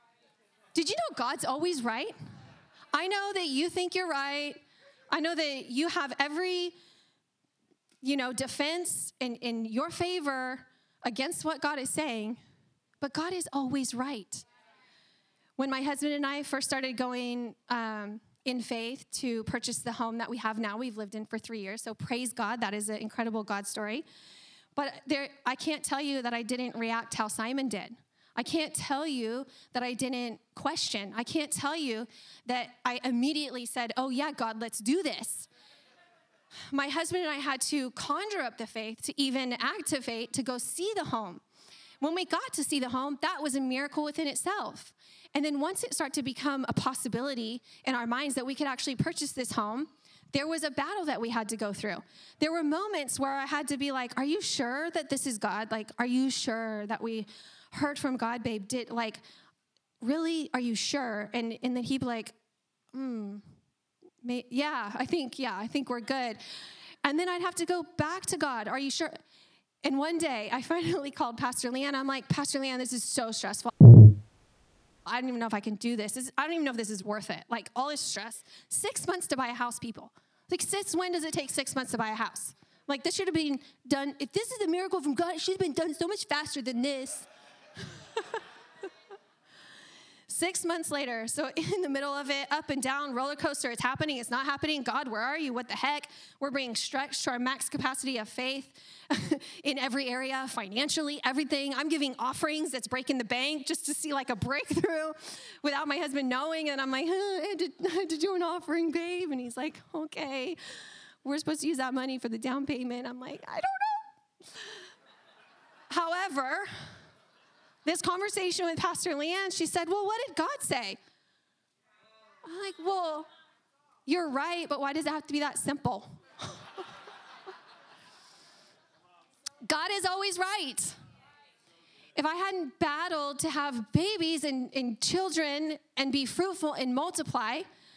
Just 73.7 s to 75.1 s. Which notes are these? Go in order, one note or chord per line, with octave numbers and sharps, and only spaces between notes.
A#2
G#2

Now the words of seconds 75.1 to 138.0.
I don't even know if I can do this. this I don't even know if this is worth it. Like all this stress. Six months to buy a house, people. Like, since when does it take six months to buy a house? Like, this should have been done. If this is a miracle from God, it should have been done so much faster than this. Six months later, so in the middle of it, up and down, roller coaster, it's happening, it's not happening. God, where are you? What the heck? We're being stretched to our max capacity of faith in every area, financially, everything. I'm giving offerings that's breaking the bank just to see like a breakthrough without my husband knowing. And I'm like, I, had to, I had to do an offering, babe. And he's like, okay, we're supposed to use that money for the down payment. I'm like, I don't know. However, this conversation with Pastor Leanne, she said, Well, what did God say? I'm like, Well, you're right, but why does it have to be that simple? God is always right. If I hadn't battled to have babies and, and children and be fruitful and multiply,